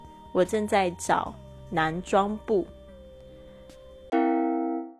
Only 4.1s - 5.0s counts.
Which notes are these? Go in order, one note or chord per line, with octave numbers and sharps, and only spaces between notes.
C4 E4 A#4 F5 G5